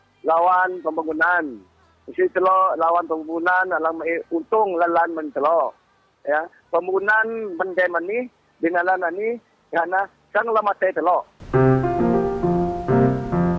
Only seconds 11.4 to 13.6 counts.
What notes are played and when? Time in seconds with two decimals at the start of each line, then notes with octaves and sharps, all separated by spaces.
11.53 C3 G4
11.83 F4
11.98 F3 A#3
12.13 G4
12.43 F2 F4
12.88 C3 G3 A#3
13.32 F2